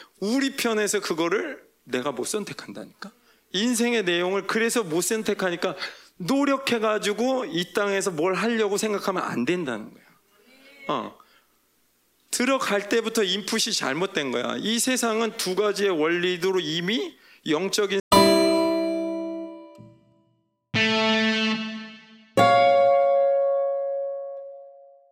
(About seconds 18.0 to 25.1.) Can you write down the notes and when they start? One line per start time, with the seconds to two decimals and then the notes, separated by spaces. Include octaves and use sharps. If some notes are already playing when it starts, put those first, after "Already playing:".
18.12 G3 E4 D5 B5
20.75 A3
22.37 C#5 F5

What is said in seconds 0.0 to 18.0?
우리 편에서 그거를 내가 못 선택한다니까. 인생의 내용을 그래서 못 선택하니까 노력해 가지고 이 땅에서 뭘 하려고 생각하면 안 된다는 거야. 어. 들어갈 때부터 인풋이 잘못된 거야. 이 세상은 두 가지의 원리로 이미 영적인